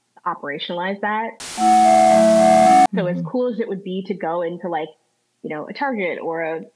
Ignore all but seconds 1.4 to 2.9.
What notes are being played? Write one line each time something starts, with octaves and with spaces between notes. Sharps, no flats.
A3 E4 F#5
E5
F#3 A3 E4 E5
E5
F#5
G#3 C#4 E4 F#5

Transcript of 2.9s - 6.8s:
So mm-hmm. as cool as it would be to go into like, you know, a Target or a,